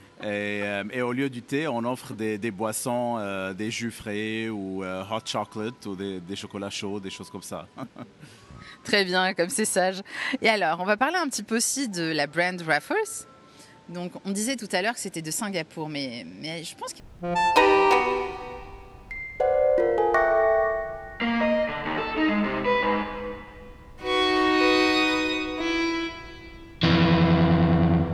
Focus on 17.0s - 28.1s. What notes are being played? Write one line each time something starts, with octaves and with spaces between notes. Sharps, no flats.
F3
A5
D#4 G4 B4 A#5
B3 F#4
C7
B4 C5 D5 F#5
F4 A#4
A4 G#5
E5 G5 C#6 D6 F#6 A#6
A#3
D#5
D3
D#2
A4
D#4
G#3
C3
B4
G#2
D#4 F#4 B4 C#6
B4 D#6
E4
F2 E3